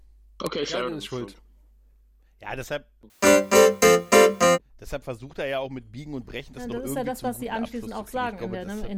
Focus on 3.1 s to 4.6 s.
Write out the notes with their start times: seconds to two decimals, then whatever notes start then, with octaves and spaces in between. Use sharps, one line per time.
3.23 G3 D4 G4 C5
3.52 G3 C4 A4 C5
3.82 F3 C4 A4 C5
4.12 G3 C4 F4 A4
4.41 F3 C4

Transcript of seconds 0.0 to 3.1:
Okay, Sheridan Sharon ist schuld. ja, deshalb,